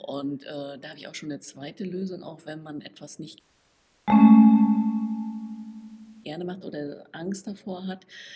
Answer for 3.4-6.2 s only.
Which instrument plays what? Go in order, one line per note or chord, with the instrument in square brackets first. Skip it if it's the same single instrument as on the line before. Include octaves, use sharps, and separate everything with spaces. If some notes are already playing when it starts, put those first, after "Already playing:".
[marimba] G#3 A3 C#4